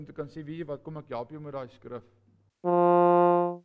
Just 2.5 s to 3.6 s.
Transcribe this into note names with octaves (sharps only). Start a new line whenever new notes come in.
F3